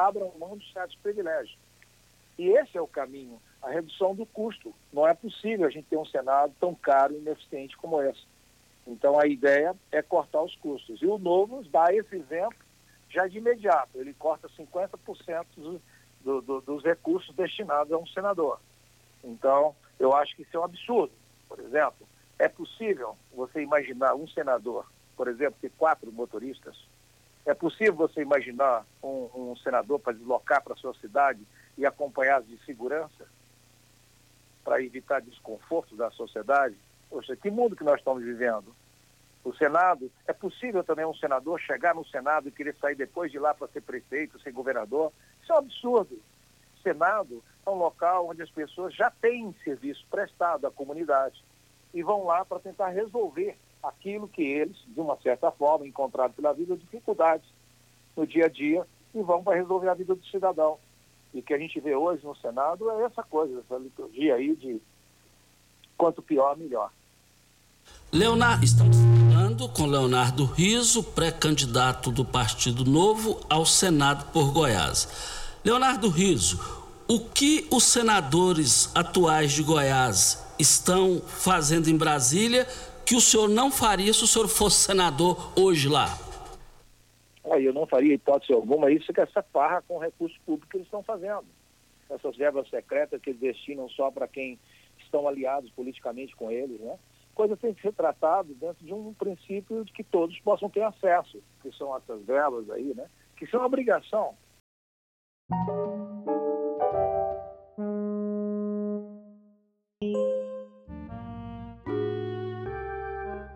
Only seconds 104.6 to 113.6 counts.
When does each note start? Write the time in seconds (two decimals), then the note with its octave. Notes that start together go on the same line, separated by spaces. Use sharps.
105.49 D2 B2 F3 F#5 A#5
105.68 G#4 D5
105.86 G#3
106.26 D4 D#4 A4 D5 G#5
106.80 G#4 B4 D5 F#5 G5
106.92 C2 F2 G4 D5 E5 G5
107.78 G#3
110.02 G#3
110.14 C5
110.88 D#2 F3 A3 D4
111.09 A#1 G#2 F#3 A#3
111.86 A2 D4 F4 F#4 G#4
112.66 C2 G4 A4
113.24 G#3